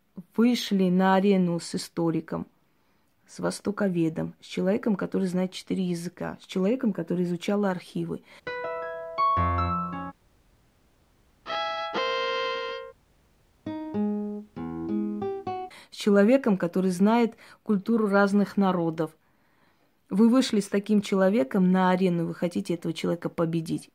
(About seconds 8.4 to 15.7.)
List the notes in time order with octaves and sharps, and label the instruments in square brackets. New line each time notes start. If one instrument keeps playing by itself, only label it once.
[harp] B4
E5
G#6
C#6
F2
E6
C#4
[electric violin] E5 G#5
A#4 C5
[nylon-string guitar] D#4
G#3
E2
G#3
G4
F#4